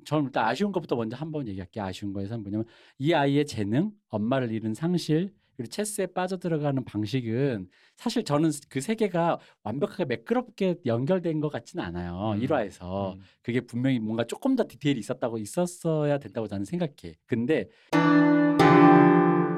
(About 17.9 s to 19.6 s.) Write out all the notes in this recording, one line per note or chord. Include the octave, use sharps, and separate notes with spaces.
E3 D4
D3 E3 F3 G4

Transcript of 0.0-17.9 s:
저는 일단 아쉬운 것부터 먼저 한번 얘기할게요. 아쉬운 거에서는 뭐냐면 이 아이의 재능, 엄마를 잃은 상실, 그리고 체스에 빠져들어가는 방식은 사실 저는 그 세계가 완벽하게 매끄럽게 연결된 것 같지는 않아요. 음. 1화에서. 음. 그게 분명히 뭔가 조금 더 디테일이 있었다고 있었어야 된다고 저는 생각해. 근데